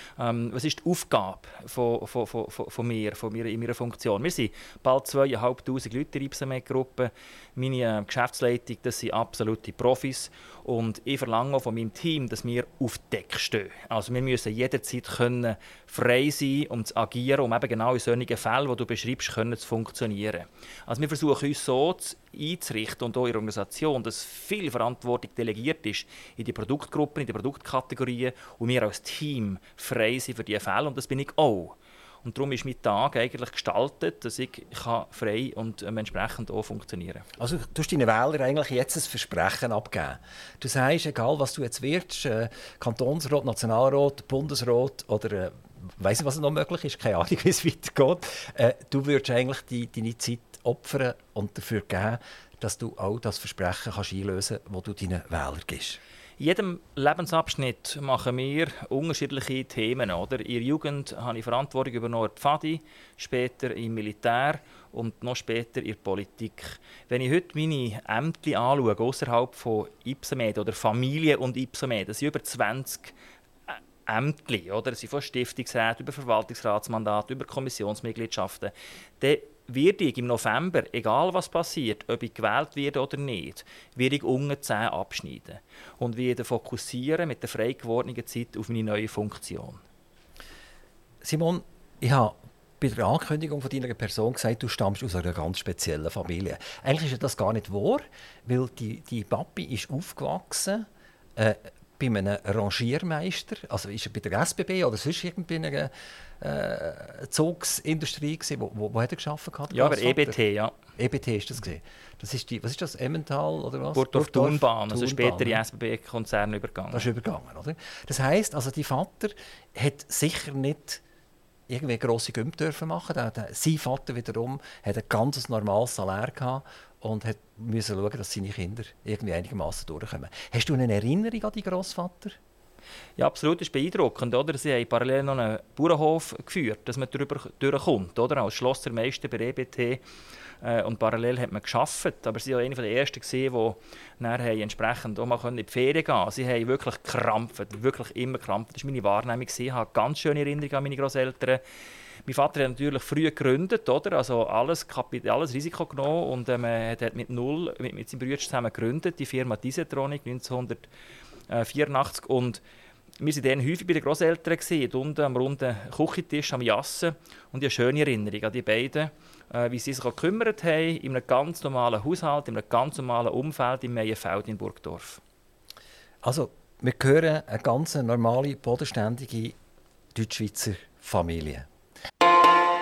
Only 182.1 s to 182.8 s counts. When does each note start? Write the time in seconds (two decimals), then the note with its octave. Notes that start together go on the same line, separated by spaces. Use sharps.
182.21 F3
182.44 F3